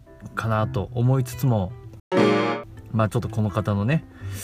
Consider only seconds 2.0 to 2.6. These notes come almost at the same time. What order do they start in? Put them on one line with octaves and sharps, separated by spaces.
F#3 D#3 A#2 G#3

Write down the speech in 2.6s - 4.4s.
まあちょっとこの方のね